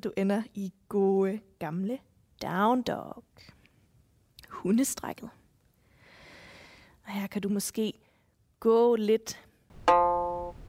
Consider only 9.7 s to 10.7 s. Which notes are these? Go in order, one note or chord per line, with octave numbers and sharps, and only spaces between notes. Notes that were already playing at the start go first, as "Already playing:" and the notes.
F3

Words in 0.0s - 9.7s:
du ender i gode gamle down dog. Hundestrækket. Og her kan du måske gå lidt